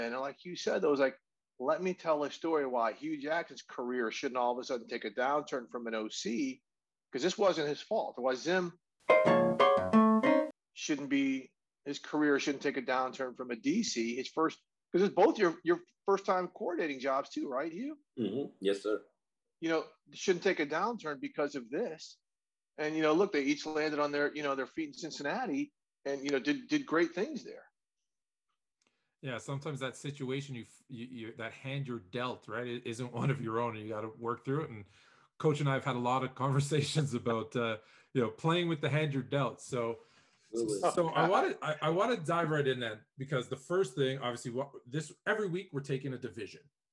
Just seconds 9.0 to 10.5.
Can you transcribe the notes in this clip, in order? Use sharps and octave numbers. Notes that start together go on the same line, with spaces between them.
A#4 C5 D#5
C#2 G#2 F3 A#3 C#5 A5
G4 G#4 C#5 F#5 C6
F#2
A3
C4 C#4 D#4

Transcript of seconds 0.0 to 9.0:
And like you said, it was like, let me tell a story why Hue Jackson's career shouldn't all of a sudden take a downturn from an OC because this wasn't his fault. Why Zim